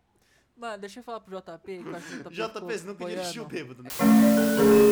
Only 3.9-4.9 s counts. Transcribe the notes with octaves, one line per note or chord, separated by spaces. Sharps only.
D3 F3 A3 C#4
D5
A4
D3 F3 A3 C#4 G#4
G4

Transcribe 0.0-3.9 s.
Mano, deixa eu falar pro JP. Que eu acho que o JP, JP, você nunca dirigiu bêbado, né?